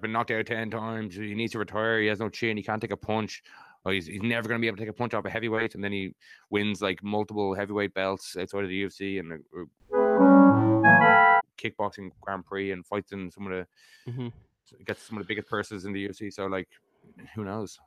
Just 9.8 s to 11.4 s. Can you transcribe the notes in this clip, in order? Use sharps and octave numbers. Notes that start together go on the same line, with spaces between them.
A3 C4 G#4 B4
F#3 G3 C#4
A2
E3 F#3 A3 A#3 G#5
A4 B4 F5 G5 A5 B5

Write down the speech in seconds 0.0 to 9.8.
been knocked out 10 times. He needs to retire. He has no chin. He can't take a punch. Oh, he's, he's never going to be able to take a punch off a heavyweight. And then he wins like multiple heavyweight belts outside of the UFC and a, a